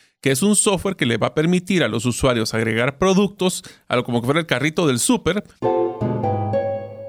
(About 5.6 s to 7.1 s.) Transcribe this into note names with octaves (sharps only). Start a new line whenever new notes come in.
F4 G4 A4 C5 F#5
F2 B2 D3 G#3
G#2 E4 B4 G5
C#5